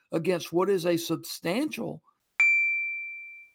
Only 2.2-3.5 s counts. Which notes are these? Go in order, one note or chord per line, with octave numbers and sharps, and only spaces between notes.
D7